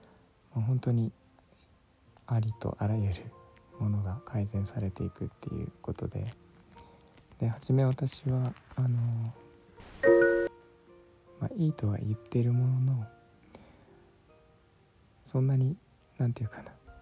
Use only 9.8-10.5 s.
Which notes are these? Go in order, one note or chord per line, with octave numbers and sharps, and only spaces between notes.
F4 A#4 C#5 A#6
F#6